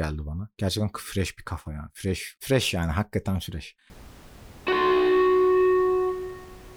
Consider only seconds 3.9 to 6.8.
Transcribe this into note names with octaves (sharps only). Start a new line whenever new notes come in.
F#4 C6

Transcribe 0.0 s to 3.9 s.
geldi bana. Gerçekten fresh bir kafa yani. Fresh. Fresh yani hakikaten fresh.